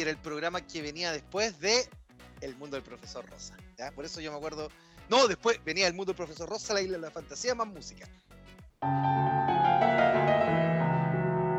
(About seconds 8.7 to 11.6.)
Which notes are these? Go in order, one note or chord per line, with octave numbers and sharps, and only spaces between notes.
C#3 G5 A5
G5 A5
D2
G5 A5
A5
F3 F#5 G#5
F5 G5
A#3 E5 F#5
D#5 F5
D2 E5
D#5
E5
E3
C#2
F#3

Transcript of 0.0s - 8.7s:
y era el programa que venía después de El Mundo del Profesor Rosa. ¿ya? Por eso yo me acuerdo. No, después venía El Mundo del Profesor Rosa, La Isla de la Fantasía, más música.